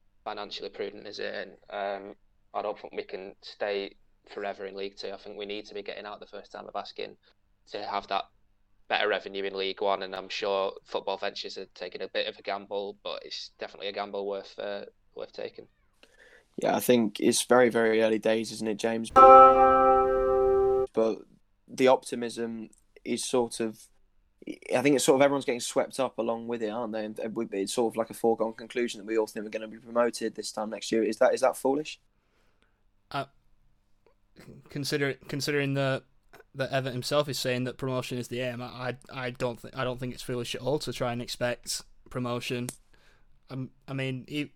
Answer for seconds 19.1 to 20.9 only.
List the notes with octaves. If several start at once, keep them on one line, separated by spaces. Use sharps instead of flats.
C4 G4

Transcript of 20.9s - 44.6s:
But the optimism is sort of. I think it's sort of everyone's getting swept up along with it, aren't they? And it's sort of like a foregone conclusion that we all think we're going to be promoted this time next year. Is that is that foolish? Uh, consider considering the that Everton himself is saying that promotion is the aim. I I don't think I don't think it's foolish at all to try and expect promotion. Um, I mean,